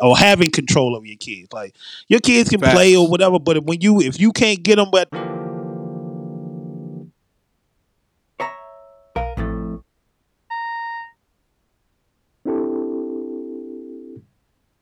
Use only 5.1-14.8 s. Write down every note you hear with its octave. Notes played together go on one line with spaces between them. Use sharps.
D3 E3 F3 A#3 D4 G4
C#5 E5 A#5
B1 A#4 F5 D#7
A1 F2 A2 A3 A6
A#5
C4 D4 E4 G4 A4